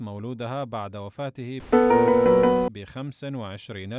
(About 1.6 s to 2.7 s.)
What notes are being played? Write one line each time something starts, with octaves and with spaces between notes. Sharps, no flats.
B3 A4
A#2 A#4
A#2 B4
F#3 B4
B3 B4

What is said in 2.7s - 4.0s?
بخمس وعشرين